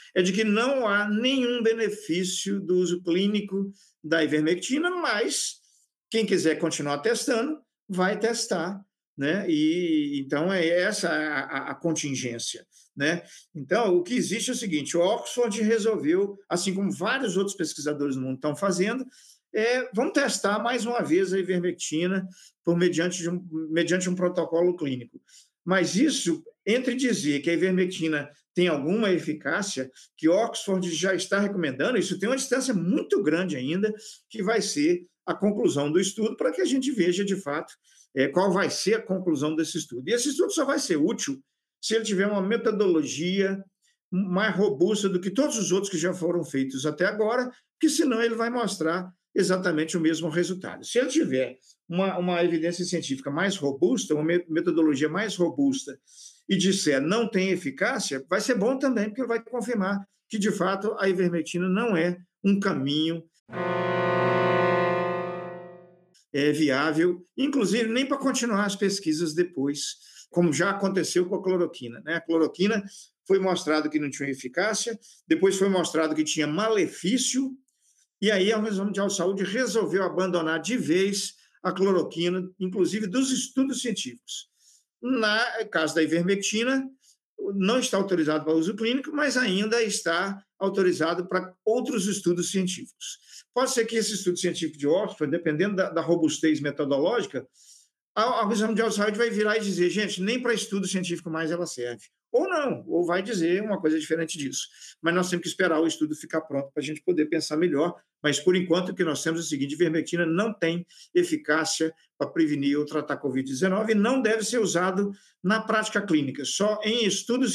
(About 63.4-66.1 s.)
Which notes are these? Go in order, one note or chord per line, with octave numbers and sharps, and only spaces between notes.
B2 F3 F#3 A3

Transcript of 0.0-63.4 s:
é de que não há nenhum benefício do uso clínico da ivermectina, mas quem quiser continuar testando, vai testar né? E então é essa a, a, contingência, né? Então o que existe é o seguinte: o Oxford resolveu, assim como vários outros pesquisadores no mundo estão fazendo, é, vamos testar mais uma vez a ivermectina por mediante um, mediante um protocolo clínico. Mas isso, entre dizer que a ivermectina tem alguma eficácia, que Oxford já está recomendando, isso tem uma distância muito grande ainda, que vai ser a conclusão do estudo para que a gente veja de fato é, qual vai ser a conclusão desse estudo. E esse estudo só vai ser útil se ele tiver uma metodologia mais robusta do que todos os outros que já foram feitos até agora, porque senão ele vai mostrar exatamente o mesmo resultado. Se ele tiver uma, uma evidência científica mais robusta, uma metodologia mais robusta, e disser não tem eficácia, vai ser bom também, porque vai confirmar que, de fato, a ivermectina não é um caminho